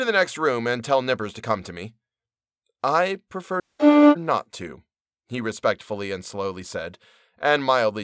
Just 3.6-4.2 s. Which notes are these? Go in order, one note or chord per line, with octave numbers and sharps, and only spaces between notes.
D4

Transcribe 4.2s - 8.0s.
not to, he respectfully and slowly said, and mildly